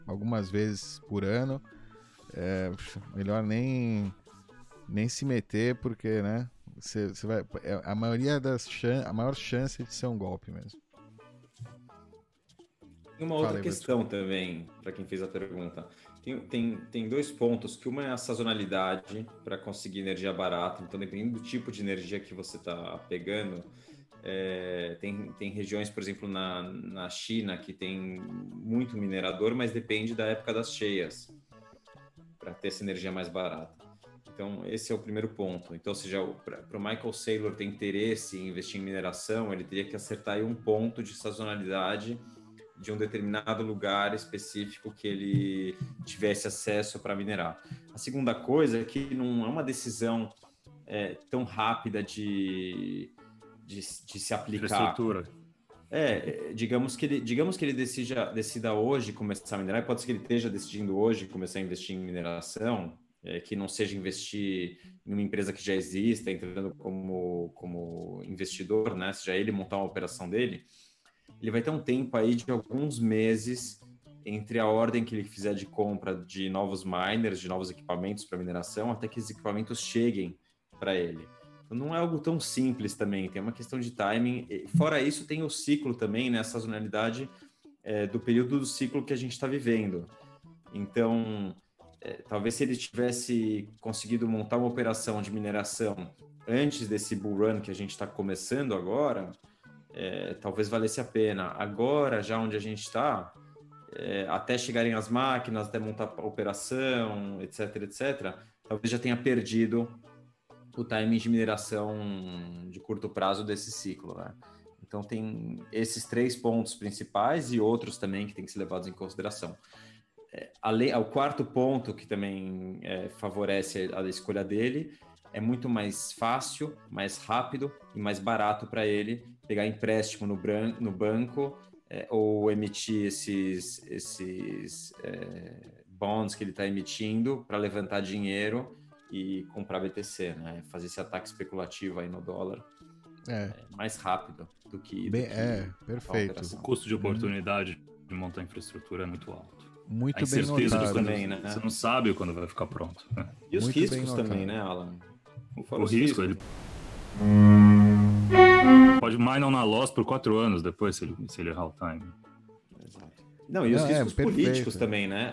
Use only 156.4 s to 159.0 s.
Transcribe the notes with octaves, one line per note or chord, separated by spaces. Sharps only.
G#2
F#4
C4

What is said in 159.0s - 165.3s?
pode miner na loss por quatro anos depois, se ele, se ele errar o time. Exato. Não, e os Não, é, riscos é, políticos também, né?